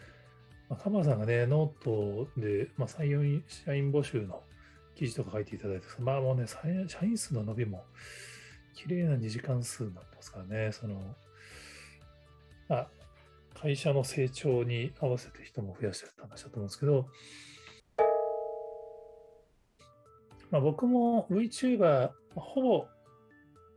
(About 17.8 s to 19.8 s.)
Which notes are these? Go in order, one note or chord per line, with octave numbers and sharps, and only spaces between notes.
A4 A#4 D#5 E5 G#5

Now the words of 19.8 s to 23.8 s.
まあ、僕も VTuber、ほぼ